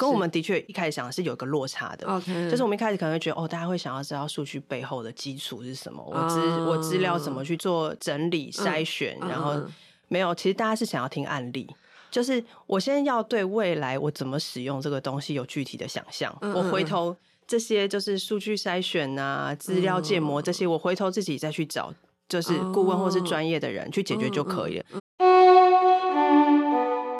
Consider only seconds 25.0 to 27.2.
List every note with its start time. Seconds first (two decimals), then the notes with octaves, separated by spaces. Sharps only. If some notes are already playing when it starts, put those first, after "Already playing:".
25.21 F#4
25.82 F#4
26.12 D4
26.73 B3